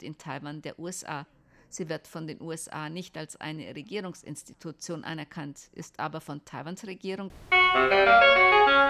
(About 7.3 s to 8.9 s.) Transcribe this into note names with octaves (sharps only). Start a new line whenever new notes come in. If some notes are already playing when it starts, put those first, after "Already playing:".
F#4
C3
G3
A#3
C#5
F#4
G#4
C#4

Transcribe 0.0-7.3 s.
in Taiwan der USA. Sie wird von den USA nicht als eine Regierungsinstitution anerkannt, ist aber von Taiwans Regierung